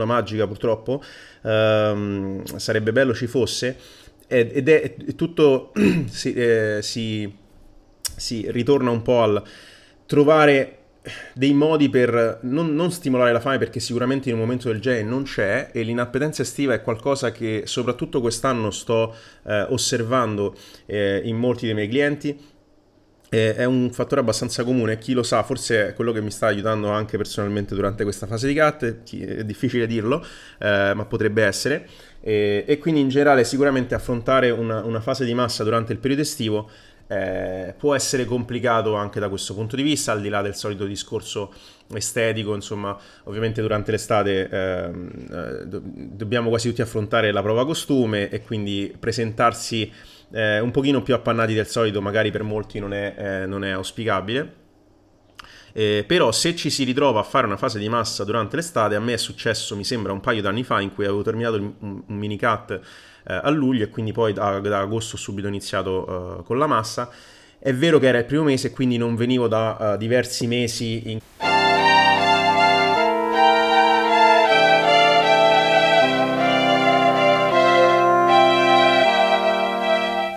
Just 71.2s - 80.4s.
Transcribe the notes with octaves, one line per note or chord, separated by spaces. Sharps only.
G2 E3 G3 C4 G4 F5 A5
G5 A#5
F5 A5
F5 A5
A3 E4 A#4
G5 A#5
F5 A5
C3 E3 A3 D4 A4 E5 G5
D5 F5
E5 G5
C3 E3 G3 C4
D5 F5
D5 F5
C3 G3 C4 F4 C5 E5
E5 G5
G3 A#3 F4
E5 G5
E5 G5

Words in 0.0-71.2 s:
magica purtroppo, eh, sarebbe bello ci fosse, ed è, è tutto, si, eh, si, si ritorna un po' al trovare dei modi per non, non, stimolare la fame perché sicuramente in un momento del genere non c'è e l'inappetenza estiva è qualcosa che soprattutto quest'anno sto eh, osservando eh, in molti dei miei clienti. È un fattore abbastanza comune, chi lo sa, forse è quello che mi sta aiutando anche personalmente durante questa fase di cat, è difficile dirlo, eh, ma potrebbe essere, e, e, quindi in generale sicuramente affrontare una, una fase di massa durante il periodo estivo eh, può essere complicato anche da questo punto di vista, al di là del solito discorso estetico, insomma, ovviamente durante l'estate ehm, eh, do- dobbiamo quasi tutti affrontare la prova costume e quindi presentarsi eh, un pochino più appannati del solito, magari per molti non è, eh, non è auspicabile. Eh, però se ci si ritrova a fare una fase di massa durante l'estate, a me è successo, mi sembra, un paio d'anni fa in cui avevo terminato un, un mini cut eh, a luglio e quindi poi da, da agosto ho subito iniziato uh, con la massa. È vero che era il primo mese quindi non venivo da uh, diversi mesi in